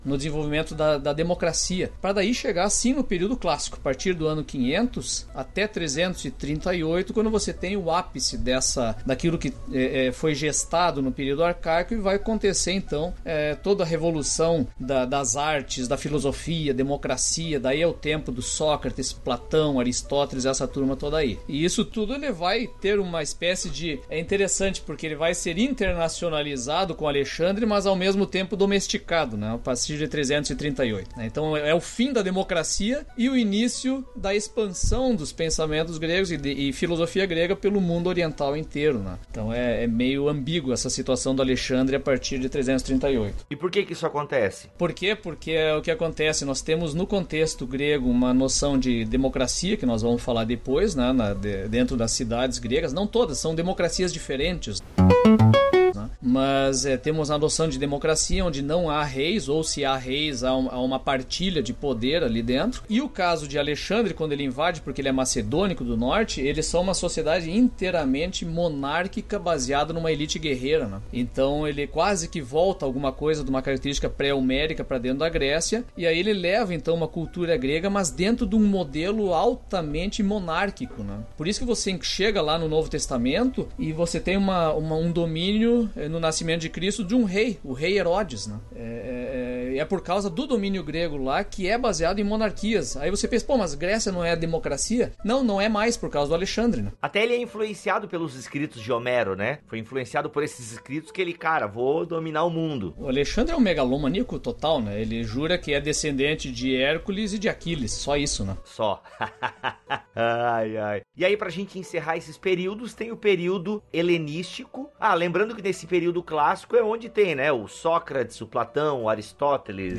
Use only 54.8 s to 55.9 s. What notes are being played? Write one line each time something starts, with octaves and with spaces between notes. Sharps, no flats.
F#2
B4
A3
A2
C#5
F#4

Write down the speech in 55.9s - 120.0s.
né? Mas é, temos a noção de democracia onde não há reis, ou se há reis, há, um, há uma partilha de poder ali dentro. E o caso de Alexandre, quando ele invade, porque ele é macedônico do norte, eles são uma sociedade inteiramente monárquica baseada numa elite guerreira, né? Então ele quase que volta alguma coisa de uma característica pré-homérica para dentro da Grécia, e aí ele leva então uma cultura grega, mas dentro de um modelo altamente monárquico, né? Por isso que você chega lá no Novo Testamento e você tem uma, uma um domínio eh, no nascimento de Cristo de um rei, o rei Herodes, né? É, é, é, é por causa do domínio grego lá que é baseado em monarquias. Aí você pensa, pô, mas Grécia não é democracia? Não, não é mais por causa do Alexandre, né? Até ele é influenciado pelos escritos de Homero, né? Foi influenciado por esses escritos que ele, cara, vou dominar o mundo. O Alexandre é um megalomaníaco total, né? Ele jura que é descendente de Hércules e de Aquiles, só isso, né? Só. ai, ai. E aí, pra gente encerrar esses períodos, tem o período helenístico. Ah, lembrando que nesse período clássico é onde tem, né? O Sócrates, o Platão, o Aristóteles.